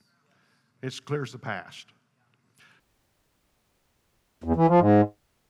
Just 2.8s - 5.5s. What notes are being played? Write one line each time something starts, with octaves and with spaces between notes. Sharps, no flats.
E2
E3
F3
G#2